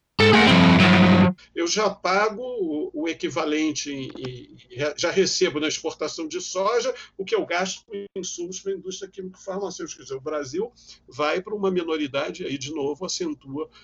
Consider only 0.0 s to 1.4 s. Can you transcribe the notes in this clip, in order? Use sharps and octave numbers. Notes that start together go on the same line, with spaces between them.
G#2 A4
A3 A#3 G#4 F#5
G2 F3 C4 E4
F3 F#3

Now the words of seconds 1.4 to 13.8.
eu já pago o, o equivalente e, já recebo na exportação de soja o que eu gasto com insumos para a indústria químico-farmacêutica. Dizer, o Brasil vai para uma minoridade, aí de novo acentua